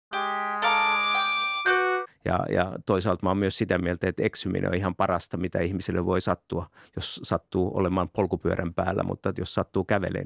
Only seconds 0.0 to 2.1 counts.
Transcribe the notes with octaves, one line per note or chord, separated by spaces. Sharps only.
G#3 G4
A4 F5 A#5 D6
G5
F#4 B4 D6 G6